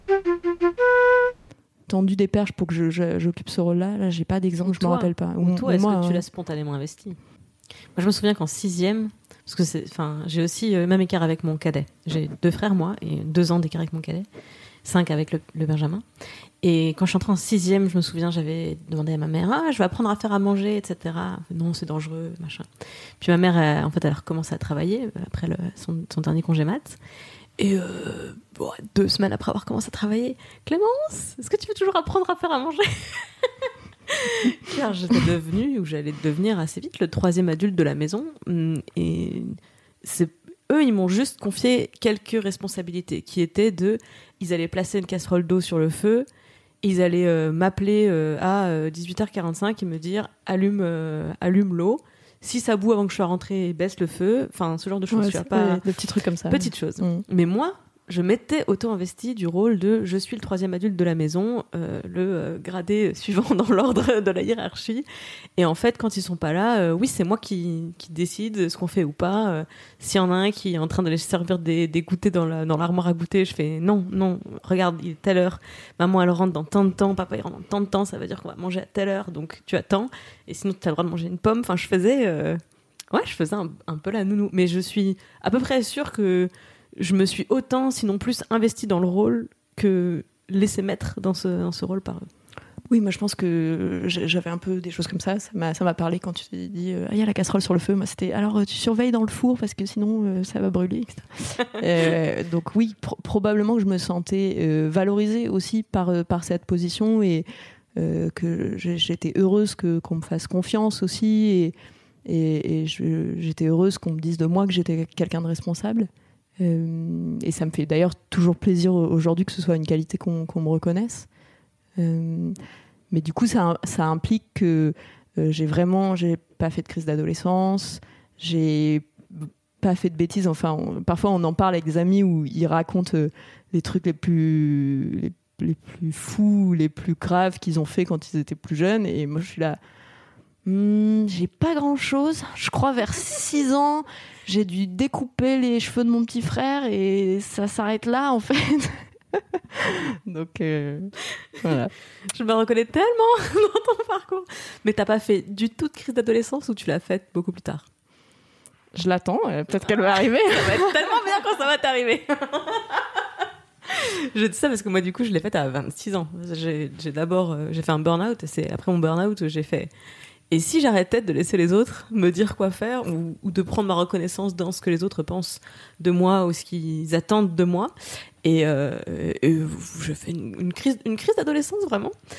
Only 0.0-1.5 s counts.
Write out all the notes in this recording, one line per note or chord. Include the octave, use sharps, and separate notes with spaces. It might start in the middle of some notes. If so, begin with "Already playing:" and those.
G4
F4
F4
F4
B4